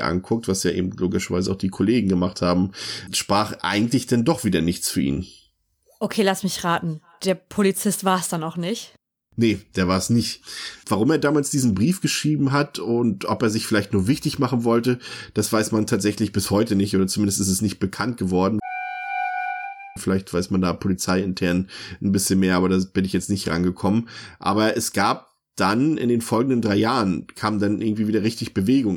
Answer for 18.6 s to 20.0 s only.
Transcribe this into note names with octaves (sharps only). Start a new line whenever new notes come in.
F#5 G5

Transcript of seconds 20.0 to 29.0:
Vielleicht weiß man da polizeiintern ein bisschen mehr, aber da bin ich jetzt nicht rangekommen. Aber es gab dann in den folgenden drei Jahren kam dann irgendwie wieder richtig Bewegung